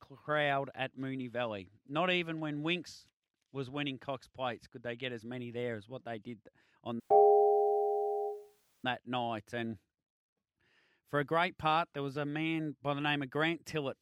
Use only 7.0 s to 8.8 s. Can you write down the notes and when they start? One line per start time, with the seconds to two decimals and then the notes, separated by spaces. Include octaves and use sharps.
7.10 G#4 D#5 F5 G5